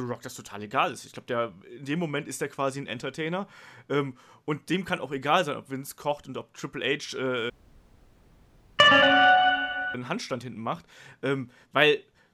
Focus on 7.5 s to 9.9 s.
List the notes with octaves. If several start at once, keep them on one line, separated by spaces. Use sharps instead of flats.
D5
C#4
F#5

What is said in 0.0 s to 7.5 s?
Rock das total egal ist. Ich glaube, der in dem Moment ist er quasi ein Entertainer ähm, und dem kann auch egal sein, ob Vince kocht und ob Triple H äh,